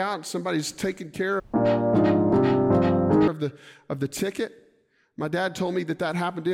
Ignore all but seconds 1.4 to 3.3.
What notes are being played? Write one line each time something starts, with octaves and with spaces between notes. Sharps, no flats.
A#2 G3 D4 F4
G#2 F3 G#3 D4 F4
C3 G3 D4 F4
G2 F3 C4
D#3 G#3 D#4